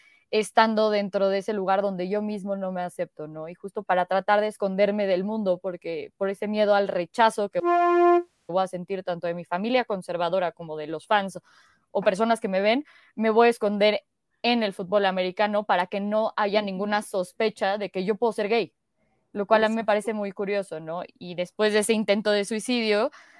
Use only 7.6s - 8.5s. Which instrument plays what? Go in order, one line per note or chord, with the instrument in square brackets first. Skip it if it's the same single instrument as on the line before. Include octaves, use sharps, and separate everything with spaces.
[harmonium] F4